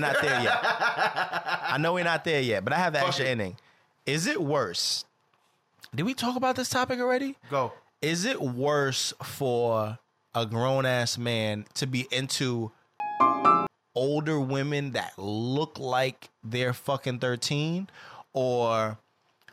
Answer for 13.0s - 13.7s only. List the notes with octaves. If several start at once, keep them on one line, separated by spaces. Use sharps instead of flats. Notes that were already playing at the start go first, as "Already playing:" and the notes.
Already playing: G#5
C6 D6
D6 E6